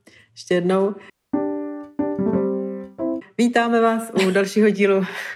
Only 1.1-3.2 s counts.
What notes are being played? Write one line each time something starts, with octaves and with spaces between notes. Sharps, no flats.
D4 G4
D4 G4
G3
A3
G3 C4
C4 E4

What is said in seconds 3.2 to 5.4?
Vítáme vás u dalšího dílu